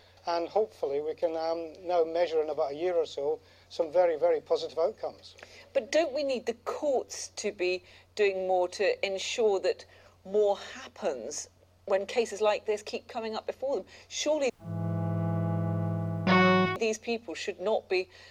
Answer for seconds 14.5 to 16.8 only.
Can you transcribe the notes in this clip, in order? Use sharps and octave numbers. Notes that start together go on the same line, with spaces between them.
G#2 E3
F#3 F#4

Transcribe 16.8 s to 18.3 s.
these people should not be